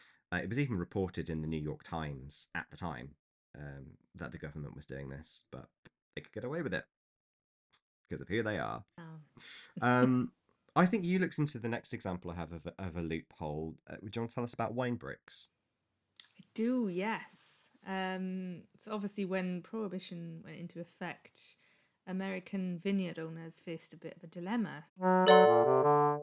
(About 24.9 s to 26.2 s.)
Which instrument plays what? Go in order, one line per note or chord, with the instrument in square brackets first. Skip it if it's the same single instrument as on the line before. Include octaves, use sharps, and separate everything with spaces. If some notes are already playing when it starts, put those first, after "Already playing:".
[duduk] F#3
[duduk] F#3 [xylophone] A4 D5 F#5 C6
[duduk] A#2
C3
D3